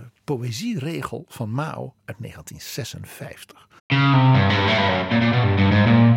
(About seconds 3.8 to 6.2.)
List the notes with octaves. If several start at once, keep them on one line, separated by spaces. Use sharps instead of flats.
C#3
C3
G2
G#2
G2
A2
G2
F#2
A#2
A#2
B2
G2
G2
G#2
A#2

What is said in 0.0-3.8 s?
poëzieregel van Mao uit 1956.